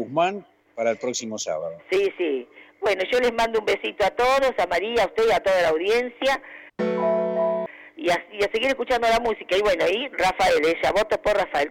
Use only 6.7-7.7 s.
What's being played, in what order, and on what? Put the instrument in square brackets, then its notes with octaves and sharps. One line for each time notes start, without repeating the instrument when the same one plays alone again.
[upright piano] F#3 A3 [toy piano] B4
[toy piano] E5 G#5 B5
B4
E5 G#5 B5